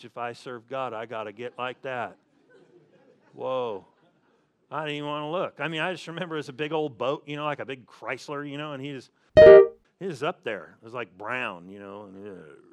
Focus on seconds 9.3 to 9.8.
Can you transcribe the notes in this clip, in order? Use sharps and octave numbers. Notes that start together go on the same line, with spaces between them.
G4 A#4 D#5